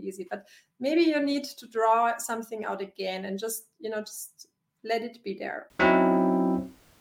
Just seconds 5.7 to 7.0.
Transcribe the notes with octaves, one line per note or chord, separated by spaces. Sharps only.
F#3 C4 C#4 D#4 E4 E5